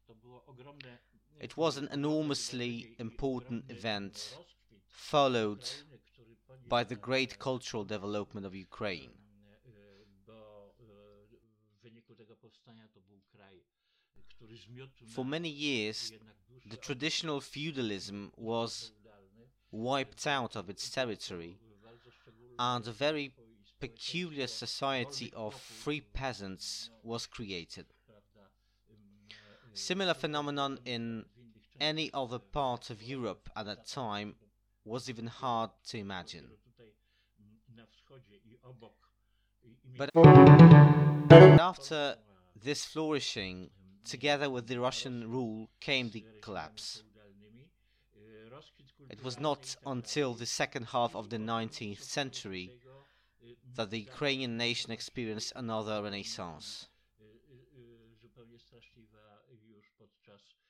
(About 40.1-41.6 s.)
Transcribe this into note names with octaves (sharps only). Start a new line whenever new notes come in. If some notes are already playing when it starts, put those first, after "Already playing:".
E3
D3 F#3
C#3
D3
E3
D3
D3 E3
F#3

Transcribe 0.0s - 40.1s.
It was an enormously important event, followed by the great cultural development of Ukraine. For many years, the traditional feudalism was wiped out of its territory, and a very peculiar society of free peasants was created. Similar phenomenon in any other part of Europe at that time was even hard to imagine. But